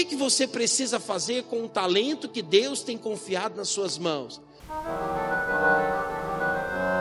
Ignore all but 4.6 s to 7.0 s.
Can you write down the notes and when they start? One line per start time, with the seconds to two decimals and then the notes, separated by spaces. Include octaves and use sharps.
4.69 D#4
4.84 E2 D#3 F#3 E4
5.00 G4
5.15 A4
5.30 B4
5.46 G2 D#3 F#3 B4
5.62 B4
5.77 A4
5.92 G4
6.08 E2 D#3 F#3 A4
6.24 G4
6.39 B4
6.54 C5
6.70 F#2 F#3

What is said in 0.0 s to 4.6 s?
que você precisa fazer com o talento que Deus tem confiado nas suas mãos?